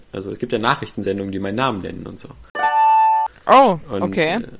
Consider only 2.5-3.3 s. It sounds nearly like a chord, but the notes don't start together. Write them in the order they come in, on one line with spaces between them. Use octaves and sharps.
D5 F#5 A5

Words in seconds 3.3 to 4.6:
Oh, und okay. Äh,